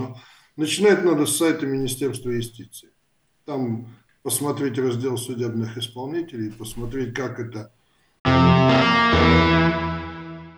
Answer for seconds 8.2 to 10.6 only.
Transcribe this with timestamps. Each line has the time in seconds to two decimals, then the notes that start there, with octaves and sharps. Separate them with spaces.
8.26 F2 C3
8.69 A#3
9.12 E2 E3